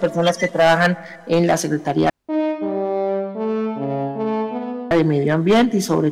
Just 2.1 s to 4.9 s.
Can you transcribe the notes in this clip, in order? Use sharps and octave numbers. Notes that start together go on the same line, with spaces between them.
D#4
G3
A3
C#3
A3
B3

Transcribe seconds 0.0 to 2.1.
personas que trabajan en la Secretaría